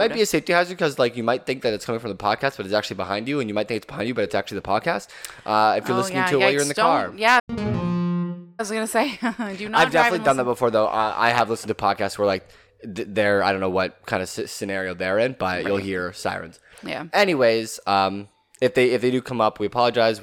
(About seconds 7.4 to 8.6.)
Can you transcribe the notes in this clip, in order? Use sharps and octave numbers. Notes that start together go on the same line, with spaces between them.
A#3
G#3
A#2
F3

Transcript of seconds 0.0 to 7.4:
might be a safety hazard because like you might think that it's coming from the podcast, but it's actually behind you, and you might think it's behind you, but it's actually the podcast. Uh, if you're Oh, listening yeah, to it while you're in the car, Yeah, I